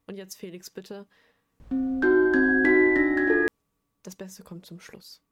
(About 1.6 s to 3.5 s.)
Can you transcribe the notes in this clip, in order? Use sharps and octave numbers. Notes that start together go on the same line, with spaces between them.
C4
D#4 F#4 G6
C4 G#6
D#4 F#4 B6
D4 A#6
G#6
F4 A4